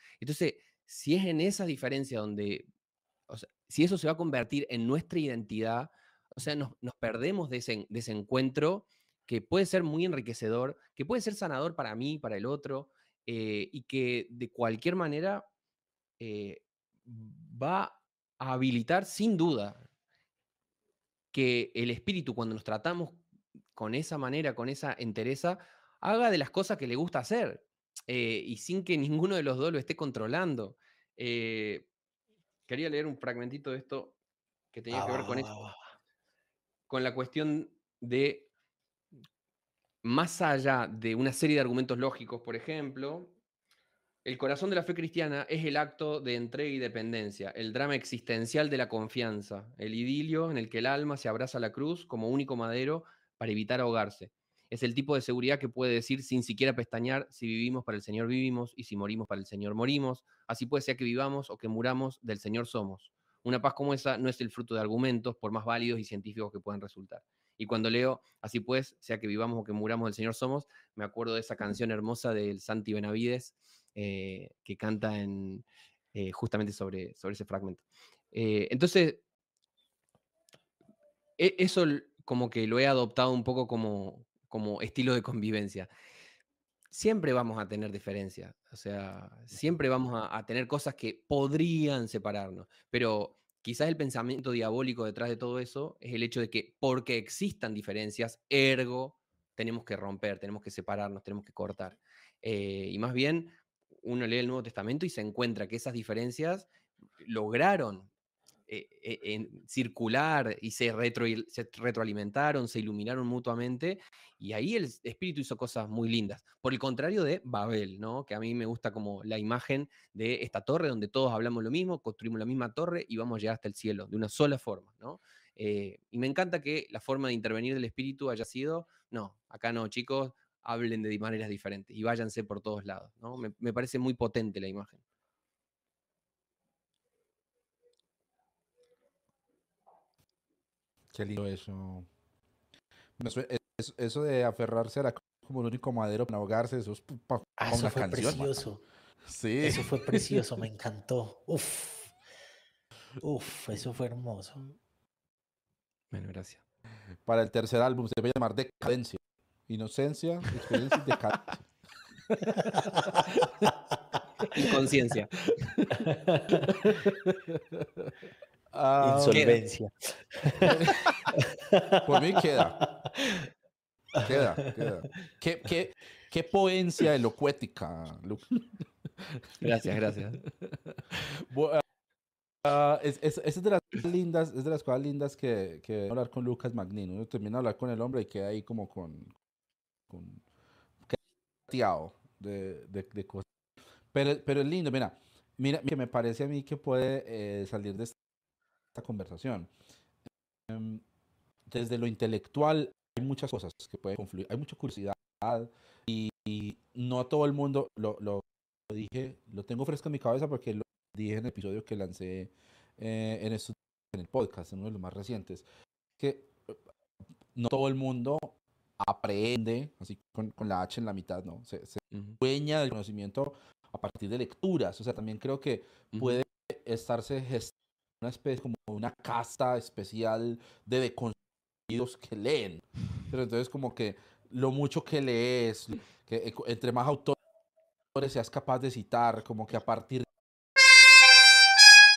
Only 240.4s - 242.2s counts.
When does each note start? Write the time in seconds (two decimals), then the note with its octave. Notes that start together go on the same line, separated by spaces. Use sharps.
240.78 C5
241.22 G5
241.78 G#5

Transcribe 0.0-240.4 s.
Entonces, si es en esa diferencia donde, o sea, si eso se va a convertir en nuestra identidad, o sea, nos, perdemos de ese, de encuentro que puede ser muy enriquecedor, que puede ser sanador para mí, para el otro, eh, y que de cualquier manera eh, va a habilitar sin duda que el espíritu cuando nos tratamos con esa manera, con esa entereza, haga de las cosas que le gusta hacer eh, y sin que ninguno de los dos lo esté controlando. quería leer un fragmentito de esto que tenía que ver con ah. con la cuestión de más allá de una serie de argumentos lógicos, por ejemplo, el corazón de la fe cristiana es el acto de entrega y dependencia, el drama existencial de la confianza, el idilio en el que el alma se abraza a la cruz como único madero para evitar ahogarse. Es el tipo de seguridad que puede decir sin siquiera pestañear, si vivimos para el Señor vivimos y si morimos para el Señor morimos. Así puede ser que vivamos o que muramos, del Señor somos. Una paz como esa no es el fruto de argumentos, por más válidos y científicos que puedan resultar. Y cuando leo, así pues, sea que vivamos o que muramos, del Señor somos, me acuerdo de esa canción hermosa del Santi Benavides, eh, que canta en, eh, justamente sobre, sobre ese fragmento. Eh, entonces, e, eso como que lo he adoptado un poco como, como estilo de convivencia. Siempre vamos a tener diferencias, o sea, siempre vamos a, a tener cosas que podrían separarnos, pero quizás el pensamiento diabólico detrás de todo eso es el hecho de que porque existan diferencias, ergo, tenemos que romper, tenemos que separarnos, tenemos que cortar. y más bien, uno lee el Nuevo Testamento y se encuentra que esas diferencias lograron eh, eh, en circular y se, retroalimentaron, se iluminaron mutuamente y ahí el espíritu hizo cosas muy lindas. Por el contrario de Babel, ¿no? que a mí me gusta como la imagen de esta torre donde todos hablamos lo mismo, construimos la misma torre y vamos a llegar hasta el cielo de una sola forma. ¿no? Eh, y me encanta que la forma de intervenir del espíritu haya sido, no, acá no, chicos, hablen de maneras diferentes y váyanse por todos lados. ¿no? Me, parece muy potente la imagen. Qué lindo eso. Eso, de aferrarse a la como el único madero para ahogarse, eso es para ah, eso fue precioso. Sí. Eso fue precioso, me encantó. Uf. Uf, eso fue hermoso. Bueno, gracias. Para el tercer álbum se debe llamar Decadencia. Inocencia, experiencia y decadencia. Inconsciencia. Ah, Insolvencia. Por mí queda. Queda, queda. ¿Qué, qué, qué poencia elocuética, Gracias, gracias. Uh, es, es, es, de las lindas, es de las cosas lindas que, que hablar con Lucas Magnino. Uno termina de hablar con el hombre y queda ahí como con, con de, de, de, cosas. Pero, pero es lindo, mira, mira, que me parece a mí que puede eh, salir de esta conversación. Em, desde lo intelectual hay muchas cosas que pueden confluir, hay mucha curiosidad y, no todo el mundo lo, lo, dije, lo tengo fresco en mi cabeza porque lo dije en el episodio que lancé eh, en, en el podcast, en uno de los más recientes, que no todo el mundo aprende, así con, la H en la mitad, ¿no? Se, dueña del conocimiento a partir de lecturas. O sea, también creo que puede estarse gestando una especie como una casta especial de deconstruidos que leen. Pero entonces como que lo mucho que lees, que entre más autores seas capaz de citar, como que a partir de